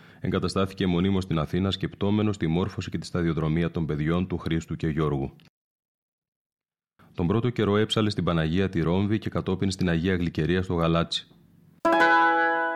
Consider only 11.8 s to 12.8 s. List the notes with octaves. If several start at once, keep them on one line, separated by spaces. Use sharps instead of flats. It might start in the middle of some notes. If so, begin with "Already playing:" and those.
E4
G#5
B4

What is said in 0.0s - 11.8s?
εγκαταστάθηκε μονίμως στην Αθήνα σκεπτόμενος τη μόρφωση και τη σταδιοδρομία των παιδιών του Χρήστου και Γιώργου. Τον πρώτο καιρό έψαλε στην Παναγία τη Ρόμβη και κατόπιν στην Αγία Γλυκερία στο Γαλάτσι.